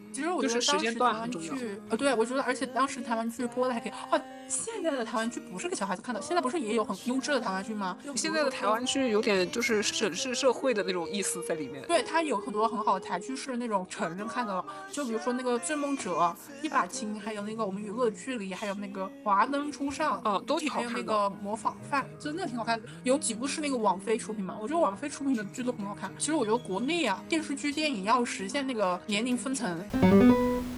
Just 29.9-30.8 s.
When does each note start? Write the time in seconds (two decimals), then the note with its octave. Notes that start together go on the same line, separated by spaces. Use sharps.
29.93 C4
30.02 F#3
30.11 G3
30.20 B3
30.29 B4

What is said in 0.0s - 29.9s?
其实我觉得当时台湾剧，呃，对我觉得，而且当时台湾剧播的还可以。哦，现在的台湾剧不是给小孩子看的，现在不是也有很优质的台湾剧吗？现在的台湾剧有点就是审视社会的那种意思在里面。对，它有很多很好的台剧是那种成人看的，就比如说那个《追梦者》、一把青，还有那个我们娱乐距离，还有那个华灯初上，嗯，都挺好看的。还有那个模仿犯，真的挺好看的。有几部是那个网飞出品嘛？我觉得网飞出品的剧都很好看。其实我觉得国内啊，电视剧、电影要实现那个年龄分层。